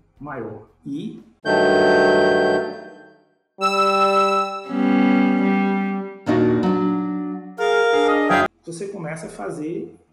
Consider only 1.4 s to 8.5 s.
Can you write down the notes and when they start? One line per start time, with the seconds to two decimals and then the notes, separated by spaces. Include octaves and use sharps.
1.45 G2 D#3 F#3 A3 G6
3.61 G3 E6
4.67 G3 B3 C#4
5.42 G3
6.26 D#2 A#2 D4 D#4 F#4 F#5
6.63 F#3 D4
7.59 G#4 A#4 F5
7.93 D4 G#4
8.07 D#5
8.30 F#1 F#2 G#4 E5 F5 G5 G#5